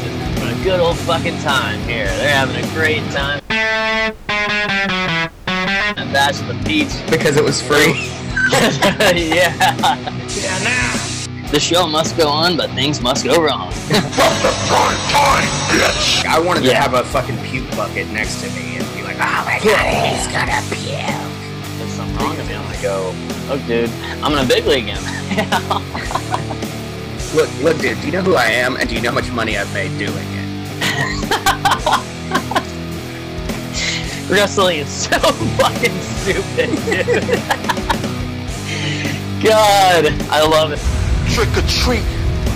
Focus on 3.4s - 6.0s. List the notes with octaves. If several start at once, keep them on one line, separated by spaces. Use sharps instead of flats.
A3
G#3
G#3
G3
F#3
E3
F#3
G3
G#3